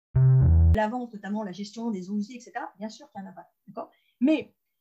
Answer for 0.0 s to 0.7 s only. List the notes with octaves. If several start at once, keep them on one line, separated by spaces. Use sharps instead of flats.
C3
E2